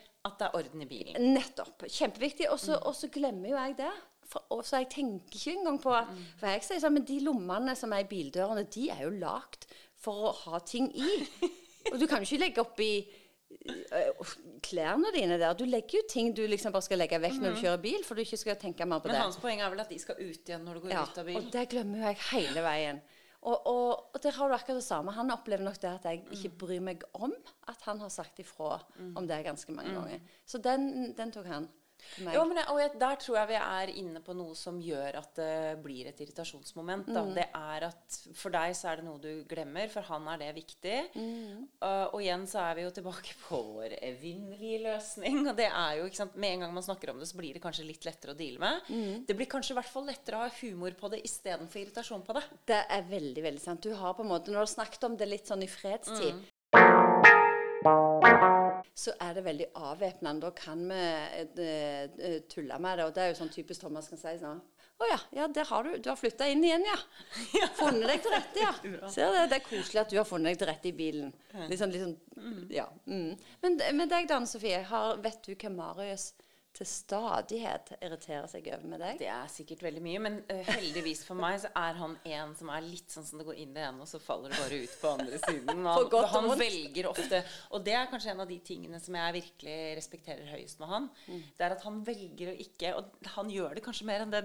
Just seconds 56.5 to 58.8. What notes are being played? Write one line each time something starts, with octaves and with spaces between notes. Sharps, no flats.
F3 F#3 A3 A#3 D5
G#4 A#4 A5
D#3
F2 A#3 F#4
F#3